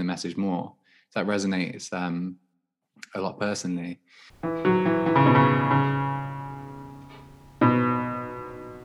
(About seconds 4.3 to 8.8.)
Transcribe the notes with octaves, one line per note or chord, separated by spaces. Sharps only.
E3
F#3
E3
E3
C#3
B2
C#3
C#3
B2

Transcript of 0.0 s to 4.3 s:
the message more. So that resonates um, a lot personally.